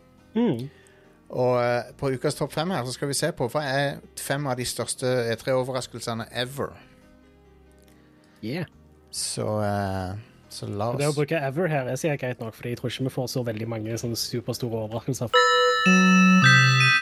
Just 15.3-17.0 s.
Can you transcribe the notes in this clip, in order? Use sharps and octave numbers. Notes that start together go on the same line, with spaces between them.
B4 E6 A6 A#6
F#3 E7
C3 D#6 G6 B6
D#7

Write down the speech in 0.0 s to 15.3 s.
Mm. Og på ukas topp fem her så skal vi se på hva er fem av de største E3-overraskelsene ever. Yeah. Så, så la Det å bruke ever her er sikkert greit nok, fordi jeg tror ikke vi får så veldig mange sånne superstore overraskelser